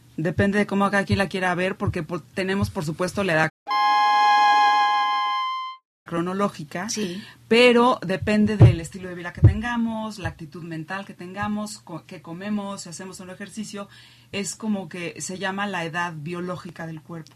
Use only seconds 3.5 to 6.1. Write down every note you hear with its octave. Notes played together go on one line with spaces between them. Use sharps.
G#5 C6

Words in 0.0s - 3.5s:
depende de cómo cada quien la quiera ver, porque por- tenemos por supuesto la edad